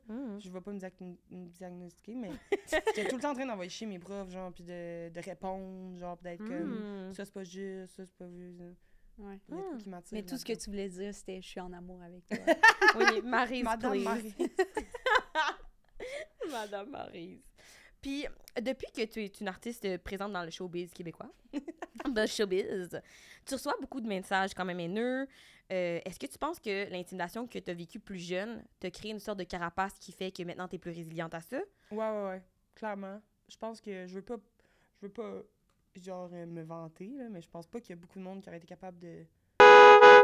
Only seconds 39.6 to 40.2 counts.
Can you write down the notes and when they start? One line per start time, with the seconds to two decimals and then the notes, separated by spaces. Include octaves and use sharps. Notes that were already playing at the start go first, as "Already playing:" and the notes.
Already playing: G#4 B4
40.01 G#4 B4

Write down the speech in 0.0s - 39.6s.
Mhm. Je vais pas me, diagn- me diagnostiquer, mais j'étais tout le temps en train d'envoyer chier mes profs, genre puis de, de répondre, genre d'être comme Mhm. ça c'est pas juste, ça c'est pas juste. Ouais. Il y a des trucs Hmm. qui m'attirent. Mais tout ce que tu voulais dire, c'était je suis en amour avec toi. Oui, Maryse, Madame. Marie. Madame Maryse. Puis, depuis que tu es une artiste présente dans le showbiz québécois, dans le showbiz, tu reçois beaucoup de messages quand même haineux. Euh, Est-ce que tu penses que l'intimidation que tu as vécue plus jeune t'a créé une sorte de carapace qui fait que maintenant tu es plus résiliente à ça? Ouais ouais ouais, clairement. Je pense que je veux pas je veux pas genre euh, me vanter là, mais je pense pas qu'il y a beaucoup de monde qui aurait été capable de